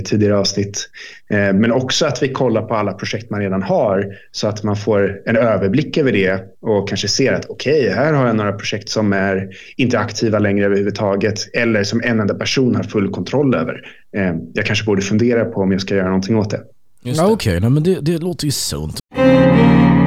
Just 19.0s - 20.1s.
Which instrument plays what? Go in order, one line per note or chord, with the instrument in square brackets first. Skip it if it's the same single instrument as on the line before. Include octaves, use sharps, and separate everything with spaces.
[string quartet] D#2 C#3 F3 C4 C5
A#3 A#4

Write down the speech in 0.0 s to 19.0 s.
tidigare avsnitt. Eh, men också att vi kollar på alla projekt man redan har så att man får en överblick över det och kanske ser att okej, okay, här har jag några projekt som är inte aktiva längre överhuvudtaget eller som en enda person har full kontroll över. Eh, jag kanske borde fundera på om jag ska göra någonting åt det. Ja, Okej, okay. men det, det, låter ju sunt.